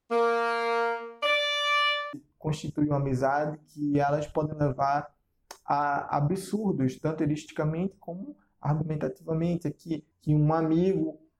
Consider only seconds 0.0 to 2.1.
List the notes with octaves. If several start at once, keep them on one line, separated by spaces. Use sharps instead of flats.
A#3
D5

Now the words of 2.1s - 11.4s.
constituir uma amizade, que elas podem levar a absurdos, tanto eristicamente como argumentativamente, aqui que um amigo